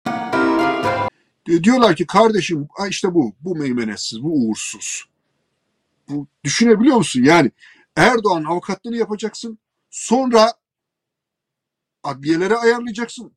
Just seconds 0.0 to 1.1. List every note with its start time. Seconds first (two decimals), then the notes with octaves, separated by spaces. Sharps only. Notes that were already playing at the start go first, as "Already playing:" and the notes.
0.06 A#3 F#5
0.33 A#3 C4 D#4 E4 G4 A#4
0.59 G4 G#4 F5
0.83 D2 G#2 B4 C5 F5 G5